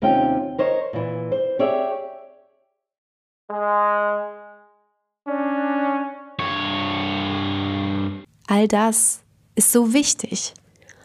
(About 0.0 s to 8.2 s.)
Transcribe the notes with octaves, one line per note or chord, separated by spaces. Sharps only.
D#2 C3 C#4 F4 G5
A#4 C5 C#5 D#5
A#2 E3
C5
G4 G#4 C#5 D5 E5
G#3
C#4 D4
G2 C#5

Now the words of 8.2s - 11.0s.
All das ist so wichtig.